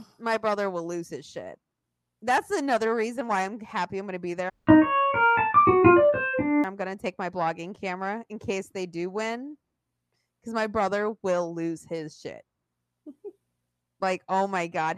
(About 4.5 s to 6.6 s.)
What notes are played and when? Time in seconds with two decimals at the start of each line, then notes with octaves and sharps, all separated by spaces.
4.69 D#4
4.82 C#5
5.14 A#4
5.37 A5
5.54 D6
5.67 F#4
5.85 F4
5.96 D5
6.14 C5
6.39 D4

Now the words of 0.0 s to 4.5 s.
my brother will lose his shit. That's another reason why I'm happy I'm going to be there.